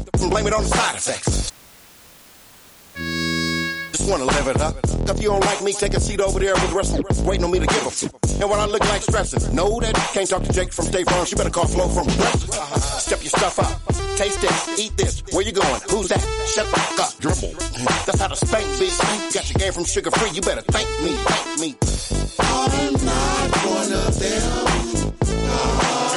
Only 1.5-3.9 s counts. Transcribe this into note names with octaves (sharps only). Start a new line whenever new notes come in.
E2 C#5